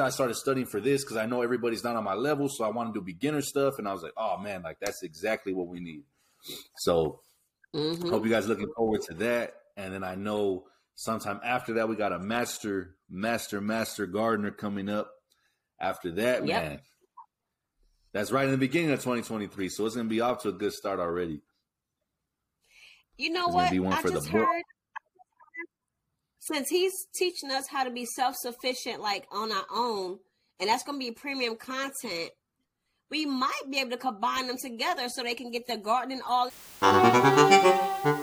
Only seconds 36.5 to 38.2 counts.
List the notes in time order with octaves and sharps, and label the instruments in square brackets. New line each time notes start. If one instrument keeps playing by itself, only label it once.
[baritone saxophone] G2 [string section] F#4
[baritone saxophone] G2
A#2
B2
[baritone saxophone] C#3 [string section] G4
[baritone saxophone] D3
G3
F#3
D3